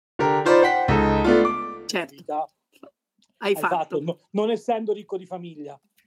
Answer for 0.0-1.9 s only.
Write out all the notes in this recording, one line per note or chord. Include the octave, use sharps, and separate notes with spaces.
D3 G4 A#4
D#4 F4 C5 D5 B5
C5 F#5 G5 B6
C#2 D#4 A4
A3 B3 D4 F4
D6